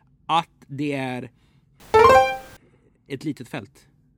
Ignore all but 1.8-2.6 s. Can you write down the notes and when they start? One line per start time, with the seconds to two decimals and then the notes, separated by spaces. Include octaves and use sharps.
1.94 A4
1.99 A#4
2.04 C6
2.09 C5
2.15 G5